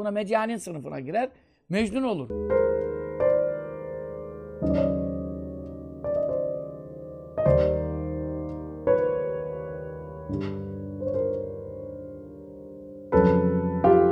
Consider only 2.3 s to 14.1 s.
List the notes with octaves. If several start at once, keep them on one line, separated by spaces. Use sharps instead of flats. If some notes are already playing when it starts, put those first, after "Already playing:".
Already playing: D#2 D#3 G#3 B4
A#4 C5
C5 D5
D#2 C#3 F#3 D#5
D5
C#5 D#5
D5
D#5
C5 D5
D#5
D#2 D#3 G3 C5 D5
B4 C#5
G2 D3 G3
C5
C#5
A#4 C5
F2 C#3 F#3 A4 B4
F4 G4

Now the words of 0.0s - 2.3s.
Buna mecanin sınıfına girer. Mecnun olur.